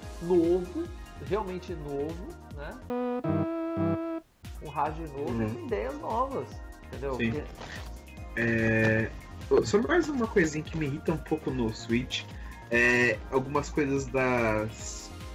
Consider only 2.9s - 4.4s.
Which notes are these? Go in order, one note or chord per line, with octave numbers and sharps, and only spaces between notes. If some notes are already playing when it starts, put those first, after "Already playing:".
Already playing: B3
G2 D#3 E4
G2 E3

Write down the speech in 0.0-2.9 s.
novo, realmente novo, né?